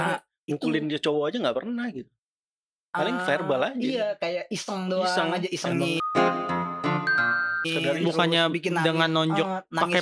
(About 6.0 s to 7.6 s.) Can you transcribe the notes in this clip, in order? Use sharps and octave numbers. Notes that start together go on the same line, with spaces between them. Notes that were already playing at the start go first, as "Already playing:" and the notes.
Already playing: D#6
F3 G#3 C4 F4
F2
D3 F3
G6
A#2 F6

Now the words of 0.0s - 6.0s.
Ah, Mukulin dia cowok aja nggak pernah gitu. paling Ah, verbal aja. Iya, kayak iseng doang Iseng. aja iseng nih.